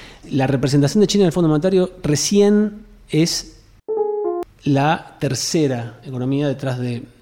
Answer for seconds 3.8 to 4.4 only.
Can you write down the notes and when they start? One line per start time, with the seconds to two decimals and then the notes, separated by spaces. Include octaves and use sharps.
3.88 A4
3.97 G#4
4.24 F4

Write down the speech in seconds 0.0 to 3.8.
La representación de China en el Fondo Monetario recién es